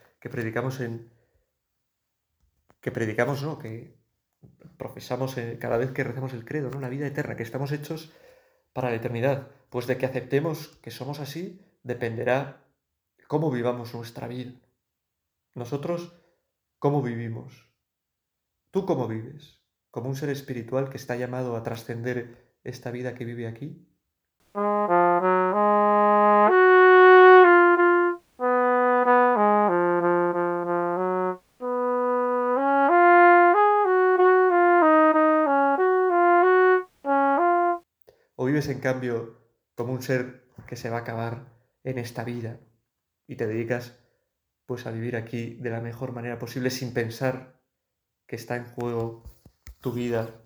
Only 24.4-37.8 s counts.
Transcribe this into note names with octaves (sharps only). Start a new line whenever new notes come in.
G#3
F3
F#3
G#3
F#4
F4
F4
B3
B3
G#3
F3
F3
F3
F3
F#3
B3
C#4
F4
G#4
F#4
F#4
F4
D#4
D#4
C#4
F#4
F4
F#4
C#4
F4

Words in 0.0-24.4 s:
que predicamos en... que predicamos, ¿no? Que profesamos cada vez que recemos el credo, ¿no? La vida eterna, que estamos hechos para la eternidad. Pues de que aceptemos que somos así dependerá cómo vivamos nuestra vida. Nosotros, ¿cómo vivimos? ¿Tú cómo vives? ¿Como un ser espiritual que está llamado a trascender esta vida que vive aquí?